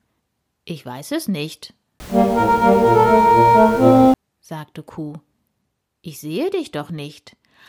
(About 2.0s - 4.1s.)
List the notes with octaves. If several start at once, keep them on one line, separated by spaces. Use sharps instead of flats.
G3 A#3
A2 A#4
A#4
G3 A#3 A#4
A#2 A#4
A4
A3 A#4
A#2
A3
A#2 C4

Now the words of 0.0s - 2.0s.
Ich weiß es nicht,